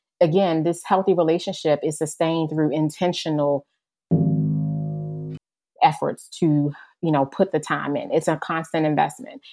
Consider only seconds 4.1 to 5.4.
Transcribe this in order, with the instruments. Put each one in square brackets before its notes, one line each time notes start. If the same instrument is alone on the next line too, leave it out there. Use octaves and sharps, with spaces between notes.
[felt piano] G#1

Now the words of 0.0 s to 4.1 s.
again this healthy relationship is sustained through intentional